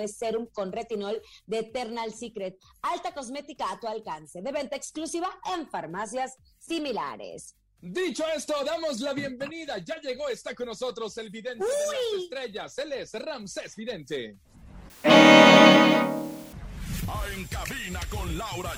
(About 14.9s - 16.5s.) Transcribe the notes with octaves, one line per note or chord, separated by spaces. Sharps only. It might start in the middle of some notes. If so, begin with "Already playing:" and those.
D#3 G3 A#3 B3 C#4 D#4